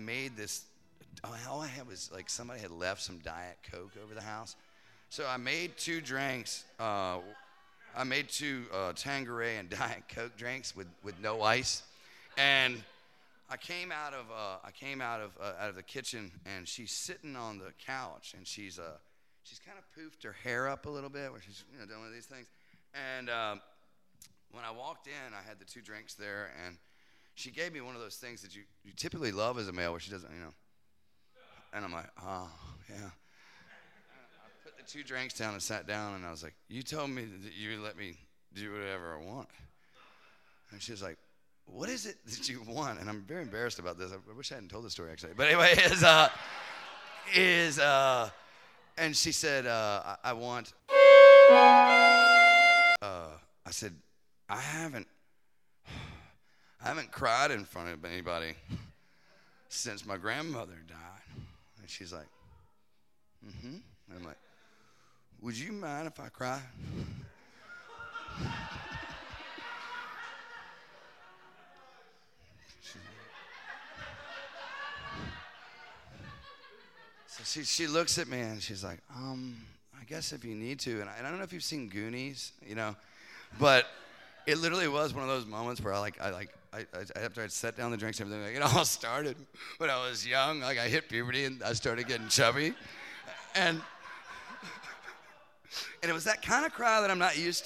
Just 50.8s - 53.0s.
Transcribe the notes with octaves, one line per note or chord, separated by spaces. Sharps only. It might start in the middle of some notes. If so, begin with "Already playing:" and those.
C5 C#5
B3 G#5
F5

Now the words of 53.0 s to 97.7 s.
Uh, I said, I haven't, I haven't cried in front of anybody since my grandmother died. And she's like, mm-hmm. And I'm like, would you mind if I cry? So she she looks at me and she's like, um, I guess if you need to, and I, and I don't know if you've seen Goonies, you know, but it literally was one of those moments where I like I like I, I after I'd set down the drinks and everything, like, it all started when I was young. Like I hit puberty and I started getting chubby, and and it was that kind of cry that I'm not used